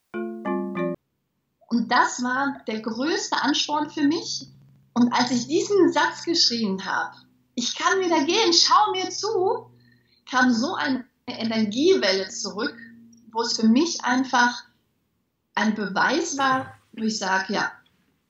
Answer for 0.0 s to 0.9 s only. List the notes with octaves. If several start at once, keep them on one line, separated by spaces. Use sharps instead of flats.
A3 F4 A4
G3 C4 F4
F3 C4 F4 D5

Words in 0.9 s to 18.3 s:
Und das war der größte Ansporn für mich. Und als ich diesen Satz geschrien habe, ich kann wieder gehen, schau mir zu, kam so eine Energiewelle zurück, wo es für mich einfach ein Beweis war, wo ich sage, ja,